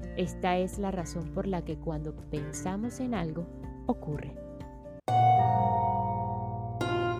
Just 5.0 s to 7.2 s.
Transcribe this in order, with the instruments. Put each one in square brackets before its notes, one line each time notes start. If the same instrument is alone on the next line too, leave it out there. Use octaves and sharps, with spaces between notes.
[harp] A#2 [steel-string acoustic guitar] F#5
[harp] A#1 G2 A#5
[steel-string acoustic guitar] F4